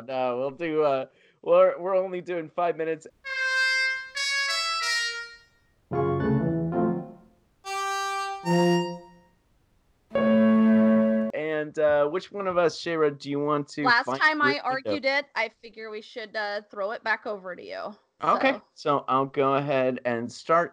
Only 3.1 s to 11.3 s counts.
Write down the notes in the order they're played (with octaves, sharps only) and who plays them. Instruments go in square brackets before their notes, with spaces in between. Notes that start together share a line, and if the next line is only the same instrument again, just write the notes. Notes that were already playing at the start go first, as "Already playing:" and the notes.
[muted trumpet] C5
C#5
E5
A#4
[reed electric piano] F#2 C#3 F4 G#4 C#6
C2 C#3 A3 A4 F#6 A6
E2 E3
D#3 F3 F#3 A3 C4 F4
[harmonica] G4
[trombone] F3 [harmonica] A#5
[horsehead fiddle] A3 [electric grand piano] C#5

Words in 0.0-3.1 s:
No, we'll do uh we're we're only doing five minutes.